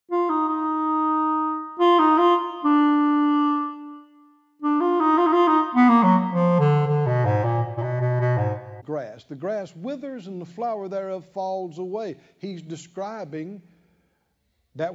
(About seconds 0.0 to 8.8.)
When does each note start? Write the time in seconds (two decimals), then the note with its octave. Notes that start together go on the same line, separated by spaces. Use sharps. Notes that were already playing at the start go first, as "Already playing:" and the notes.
0.11 F4
0.29 D#4
0.49 D#4
1.80 F4
1.99 D#4
2.18 F4
2.65 D4
4.62 D4
4.81 F4
5.00 D#4
5.18 F4
5.27 D#4
5.33 F4
5.47 D#4
5.75 B3
5.89 A#3
6.03 F#3
6.32 F3
6.59 D3
6.87 D3
7.06 B2
7.25 G#2
7.44 A#2
7.78 A#2
7.82 B2
8.01 B2
8.20 B2
8.38 G#2